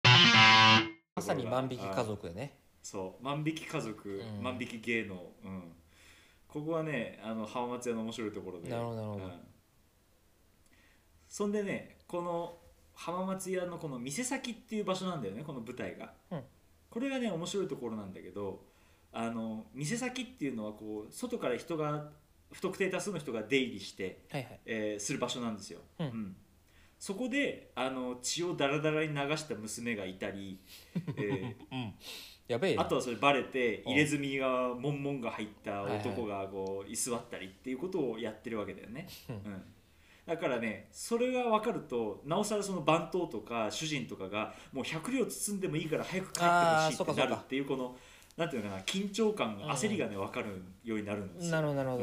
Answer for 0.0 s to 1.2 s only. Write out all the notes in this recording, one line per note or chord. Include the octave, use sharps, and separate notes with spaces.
B2
F3
A#3
A2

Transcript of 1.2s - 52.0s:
まさに万引き家あ族やねそう。万引き家族、うん。万引き芸能、うん、ここはねあの浜松屋の面白いところで。なるほどなるほど。うん。そんでねこの浜松屋のこの店先っていう場所なんだよねこの舞台が、うん。これがね面白いところなんだけどあの店先っていうのはこう外から人が不特定多数の人が出入りして、はいはい。えーする場所なんですよ、うんそこであの血をダラダラに流した娘がいたり、えー うん。やべえな。あとはそれバレてうん。入れ墨がモンモンが入った男がこう居座ったりっていうことをやってるわけだよね、うん。うん、だからねそれが分かるとなおさらその番頭とか主人とかがもう100両包んでもいいから早く帰ってほしいってなるっていうこの なんていうのかな緊張感うん焦りがね分かるようになるんですよ。なるほどなるほど。